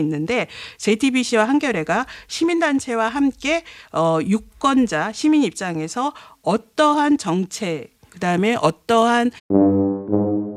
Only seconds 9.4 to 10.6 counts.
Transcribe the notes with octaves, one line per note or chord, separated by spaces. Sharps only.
G2
G#2